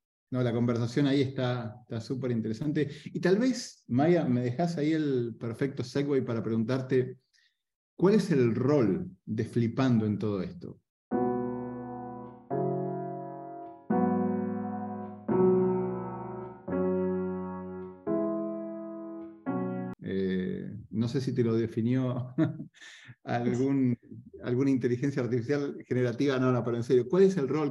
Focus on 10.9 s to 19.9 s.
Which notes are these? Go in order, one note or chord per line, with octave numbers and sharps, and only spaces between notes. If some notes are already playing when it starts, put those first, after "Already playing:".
C#2 B2 B3 F#4
C#3 F#3 E4 G#4
G#2 F#3 B3 F#4
C#2 B2 F#3
F#2 F#3 C#4
E3 G#3 E4 G#4
B2 F#3 C#4 F#4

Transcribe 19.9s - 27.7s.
Eh, no sé si te lo definió algún, alguna inteligencia artificial generativa, no, no, pero en serio, ¿cuál es el rol?